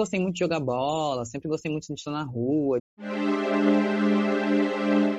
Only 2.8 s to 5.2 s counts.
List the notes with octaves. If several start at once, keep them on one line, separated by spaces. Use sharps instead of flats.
G#3 D4 G4 C5 E5